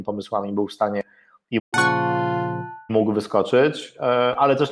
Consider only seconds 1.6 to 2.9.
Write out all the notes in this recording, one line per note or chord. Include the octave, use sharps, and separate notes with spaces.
A#2 C#3 F3 F4 F#5 A5 C#6 F#6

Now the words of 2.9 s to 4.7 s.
mógł wyskoczyć, e, ale też